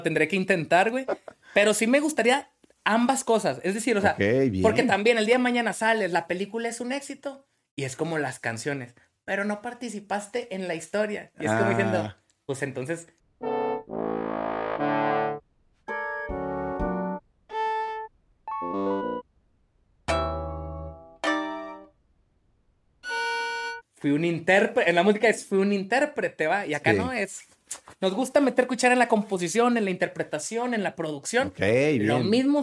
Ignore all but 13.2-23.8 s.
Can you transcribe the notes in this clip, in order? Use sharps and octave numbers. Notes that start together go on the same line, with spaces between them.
G#1 C#3 B3 A4
A1
A2 D3
A4 A#4 D5 G#6
D2 F#3 C#4 F#4
A#2 F#3 C4 D4
A4
A5 C#6
F2
G2
B4 B5
A#1
D#2 C3 E3 C#5 E5
G3 D#4 D5 E5 A#5 D6
A#4 F#6